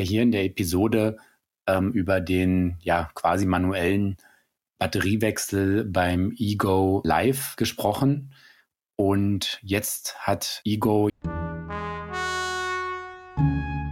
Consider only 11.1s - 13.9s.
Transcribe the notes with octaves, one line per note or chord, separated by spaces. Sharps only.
E2 D4
G#3
F#4
D2 D3 C#4 G#5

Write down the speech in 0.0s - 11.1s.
hier in der Episode ähm, über den ja quasi manuellen Batteriewechsel beim Ego Live gesprochen. Und jetzt hat Ego